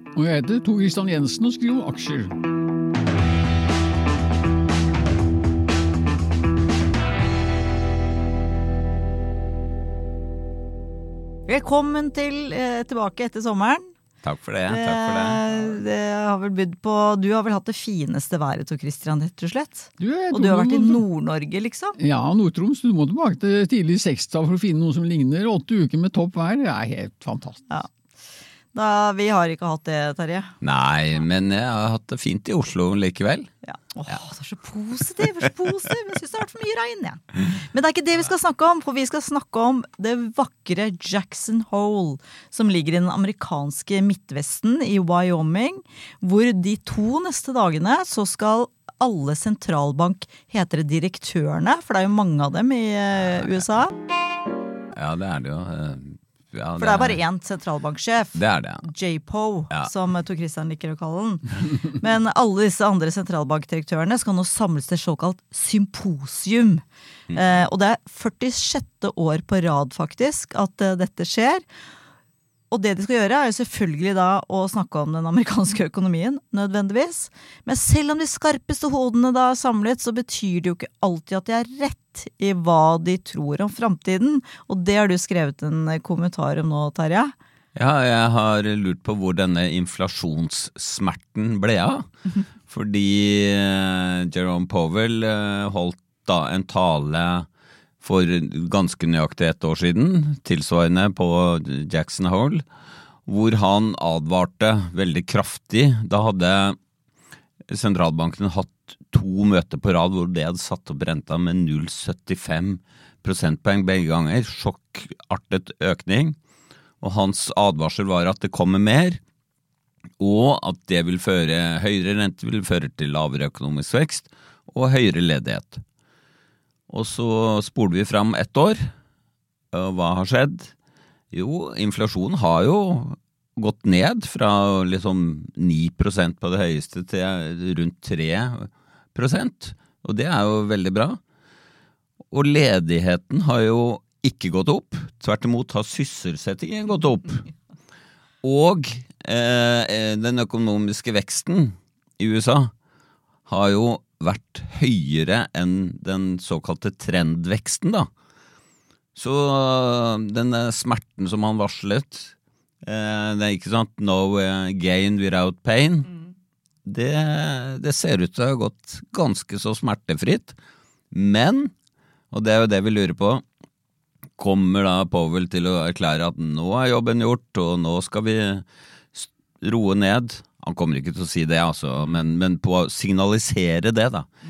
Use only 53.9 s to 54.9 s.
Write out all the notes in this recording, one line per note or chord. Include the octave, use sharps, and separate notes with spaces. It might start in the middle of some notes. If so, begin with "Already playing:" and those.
Already playing: F3 G#3 D#4
F4
G3 A#3 C#4 F4